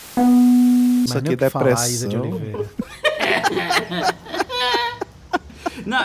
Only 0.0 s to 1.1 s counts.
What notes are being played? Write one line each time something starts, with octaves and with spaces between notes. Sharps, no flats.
B3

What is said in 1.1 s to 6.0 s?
Nossa, mais nem que o que falar, Isa de depressão. Oliveira. Não,